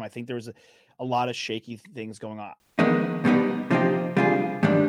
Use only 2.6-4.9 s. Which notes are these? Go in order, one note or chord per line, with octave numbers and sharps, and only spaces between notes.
F2 D#3 G#3 B3 D#4
B2 G3 B3 D#4
C3 F3 C4 D#4 G4
C3 G3 D4 F4 G#4
G#2 D#3 G3 D4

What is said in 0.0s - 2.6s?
I think there's a, a lot of shaky things going on.